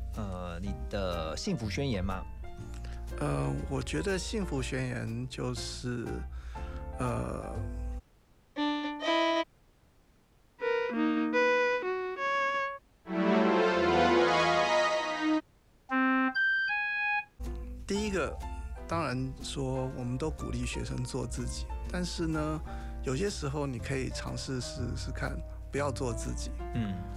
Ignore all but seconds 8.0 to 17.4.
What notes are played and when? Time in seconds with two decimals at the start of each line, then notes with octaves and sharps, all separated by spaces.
8.56 D4
9.01 E4 D#5
10.60 A#4 B4
10.93 A#3 D#4
11.33 B4
11.85 F#4
12.18 C#5
13.04 F#3 G3 A3 E4
13.40 F4 A4 C5
13.73 E2 F4 B4 F#5
14.08 D#5 F5 G#5 B5 C#6
14.48 D#5 A#5 B6
14.98 D#4
15.91 C4
16.35 G6
16.68 G#5